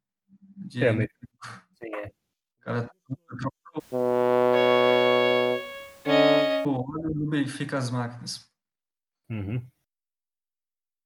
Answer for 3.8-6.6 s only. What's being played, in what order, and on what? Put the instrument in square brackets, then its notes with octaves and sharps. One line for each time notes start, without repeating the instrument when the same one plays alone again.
[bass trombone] B2
[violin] C#5
[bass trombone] D3 [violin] C#4 D#5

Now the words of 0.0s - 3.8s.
de É, me- Sim, é. O cara troca